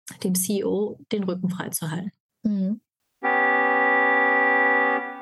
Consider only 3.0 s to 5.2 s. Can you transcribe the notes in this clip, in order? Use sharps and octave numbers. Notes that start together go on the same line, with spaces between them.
B3 C#4 G4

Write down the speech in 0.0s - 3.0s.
dem CEO den Rücken freizuhalten. Mhm.